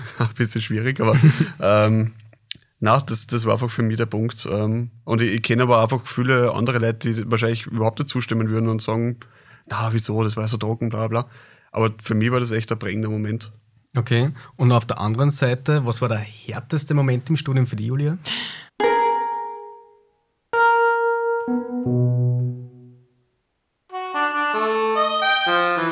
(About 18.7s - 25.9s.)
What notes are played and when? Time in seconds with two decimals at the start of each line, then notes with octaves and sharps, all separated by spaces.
18.80 G#4 A#4
20.53 A#4
21.48 B3
21.86 B2
23.92 F#4
24.14 D4
24.33 D4
24.54 A3
24.96 D#5
25.22 G5
25.46 F3
25.77 E3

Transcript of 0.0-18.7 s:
Ein bisschen schwierig, aber ähm, na, das, das war einfach für mich der Punkt. Ähm, und ich, ich kenne aber einfach viele andere Leute, die wahrscheinlich überhaupt nicht zustimmen würden und sagen, na, wieso, das war so trocken, bla bla. Aber für mich war das echt ein prägender Moment. Okay. Und auf der anderen Seite, was war der härteste Moment im Studium für die Julia?